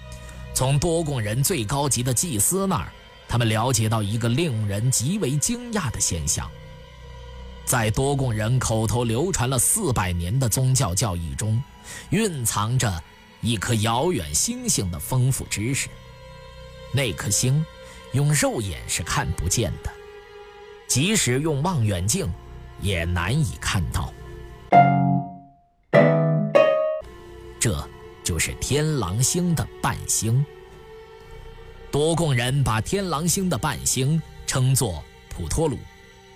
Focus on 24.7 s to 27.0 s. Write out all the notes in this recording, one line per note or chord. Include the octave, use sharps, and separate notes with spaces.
F#2 C#3 F5
D#3 G#3 B3 D5 E5
C#5 D#5